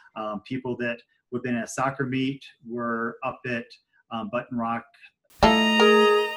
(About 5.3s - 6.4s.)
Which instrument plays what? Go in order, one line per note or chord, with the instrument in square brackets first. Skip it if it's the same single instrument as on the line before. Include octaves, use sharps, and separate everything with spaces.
[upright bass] A3 [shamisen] E4 F4 A4 [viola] D#5 A#5
[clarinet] G#4 [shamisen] A#4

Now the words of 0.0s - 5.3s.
Um, people that would have been at a soccer meet were up at um, Button Rock